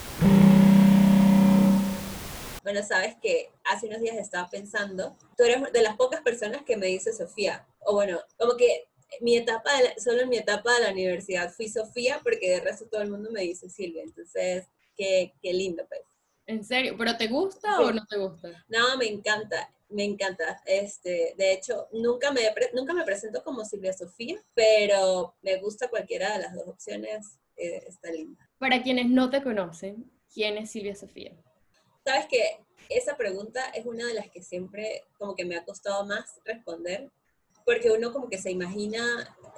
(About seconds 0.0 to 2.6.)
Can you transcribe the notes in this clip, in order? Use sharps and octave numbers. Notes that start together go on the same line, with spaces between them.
E3 G3